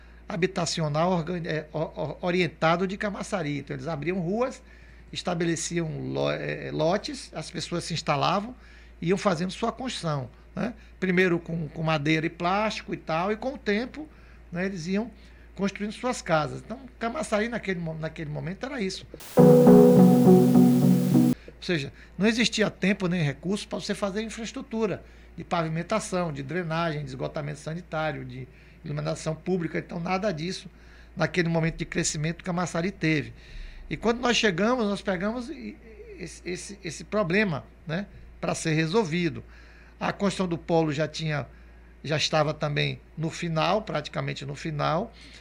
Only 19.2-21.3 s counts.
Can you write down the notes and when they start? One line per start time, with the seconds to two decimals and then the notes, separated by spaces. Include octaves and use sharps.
19.37 D#3 F#3 B3 G#4 B4
19.67 D#3 F#3 B3 G#4 B4
19.96 C#3 F#3 B3 F#4
20.25 C#3 F#3 B3 F#4
20.55 C#3 F#3 B3
20.83 C#3 F#3 B3
21.12 C#3 B3 D#4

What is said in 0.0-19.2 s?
habitacional é, orientado de Camaçari. Então eles abriam ruas, estabeleciam é, lotes, as pessoas se instalavam e iam fazendo sua construção. Né? Primeiro com, com madeira e plástico e tal, e com o tempo né, eles iam construindo suas casas. Então, Camaçari naquele, naquele momento era isso.